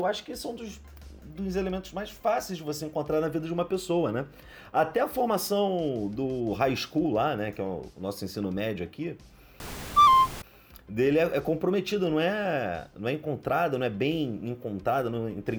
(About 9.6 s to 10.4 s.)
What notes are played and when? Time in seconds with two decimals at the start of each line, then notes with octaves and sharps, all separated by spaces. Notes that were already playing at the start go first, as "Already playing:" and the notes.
9.97 D6
10.07 C6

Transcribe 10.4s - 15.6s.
dele é, é comprometida, não é, não é encontrada, não é bem encontrada, não entrei